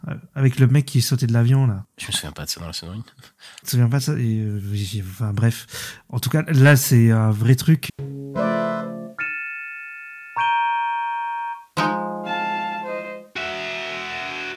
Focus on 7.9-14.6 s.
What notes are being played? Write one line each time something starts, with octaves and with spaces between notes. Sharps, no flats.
C#3
F3 A3 B4 C5 D5 E5
F6 A6 C#7 D#7 E7
A#5 C#6 G6 D7 D#7 G7
F3 G#3 D#4
F5 A5
C5 D#5
F#4 E5